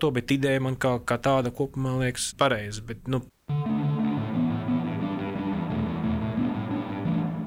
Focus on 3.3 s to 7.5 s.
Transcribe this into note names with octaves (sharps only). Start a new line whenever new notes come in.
D3
A3 D4
D3
A3 D4
A2
E3 B3
A2
E3 B3
G2
G3 D4
G2
G3 D4
E2
B2 A3
E2
B2 A3
A2
G3 B3 D4
A2
G3 B3 D4
G2
E3 A3 D4